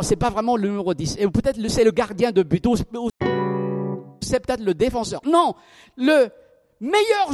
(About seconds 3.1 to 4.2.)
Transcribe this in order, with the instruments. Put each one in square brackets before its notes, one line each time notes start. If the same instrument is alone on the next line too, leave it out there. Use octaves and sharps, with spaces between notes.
[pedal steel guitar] C#3 G3 [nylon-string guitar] F#4 B4